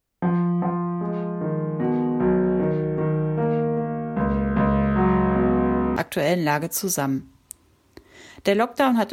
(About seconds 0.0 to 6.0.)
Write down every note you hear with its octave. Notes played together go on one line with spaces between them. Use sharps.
F3
F3
G#3
D#3
B2
B1
D#3
D#3
A#3
A#3
C#2
C#2
F#3
B2